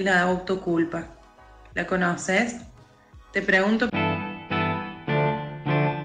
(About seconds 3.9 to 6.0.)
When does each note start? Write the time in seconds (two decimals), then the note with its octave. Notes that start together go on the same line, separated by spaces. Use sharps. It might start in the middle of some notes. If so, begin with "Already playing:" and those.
3.93 G2 E3 B3 E4 A4
4.50 G2 E3 B3 E4 A4
5.07 D2 D3 F3 A3 D4
5.66 D2 D3 F3 A3 D4